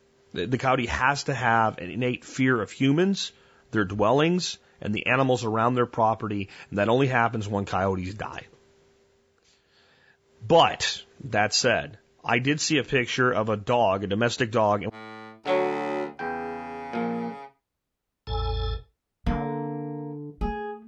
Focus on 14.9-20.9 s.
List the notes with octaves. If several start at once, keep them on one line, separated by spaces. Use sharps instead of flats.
A2
D2 D3 F#3 C#5
E2 C#3 G5
A#2 F3
A1 E2 A2 A4 G#5
D3 A#3 C4
A3 G#4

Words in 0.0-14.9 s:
The, the coyote has to have an innate fear of humans, their dwellings, and the animals around their property, and that only happens when coyotes die. But, that said, I did see a picture of a dog, a domestic dog, in